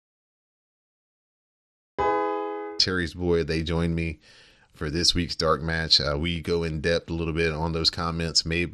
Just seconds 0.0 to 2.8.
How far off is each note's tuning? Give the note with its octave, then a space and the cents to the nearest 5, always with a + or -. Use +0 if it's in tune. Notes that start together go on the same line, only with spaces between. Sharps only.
E4 -25 G#4 +0 B4 +35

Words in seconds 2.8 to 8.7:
Terry's Boy, they joined me for this week's Dark Match. Uh, we go in depth a little bit on those comments made